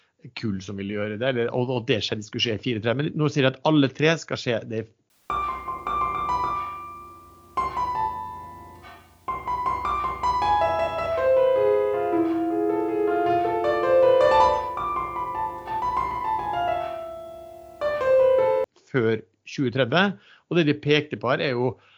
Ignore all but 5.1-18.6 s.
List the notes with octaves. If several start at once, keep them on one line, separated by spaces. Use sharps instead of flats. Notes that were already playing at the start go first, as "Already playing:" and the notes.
D6
C6
C6
D6
C6
D6
B5
D6
C6
B5
A5
C6
B5
C6
D6
C6
B5
G#5
E5
E5
E5
C5
B4
G#4
F4
E4
F4
G#4
A4
G#4
F4
F4
A4
D5
C5
B4
D5
A5
B5
D6
C6
B5
A5
A5
B5
C6
B5
A5
G#5
F5
E5
D5
C5
B4
A4